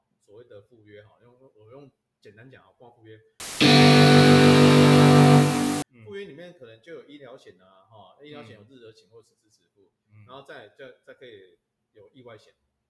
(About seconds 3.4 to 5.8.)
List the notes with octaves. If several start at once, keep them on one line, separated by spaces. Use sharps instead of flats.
D3 B3